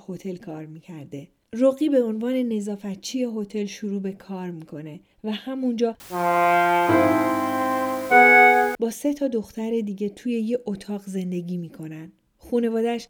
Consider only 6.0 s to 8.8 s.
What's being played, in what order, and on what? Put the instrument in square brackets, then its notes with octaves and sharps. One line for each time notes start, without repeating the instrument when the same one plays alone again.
[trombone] F3
[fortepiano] G#2 E4 C5 [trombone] C4 [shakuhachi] C6
[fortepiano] B3 [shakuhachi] G#4 [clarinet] F#5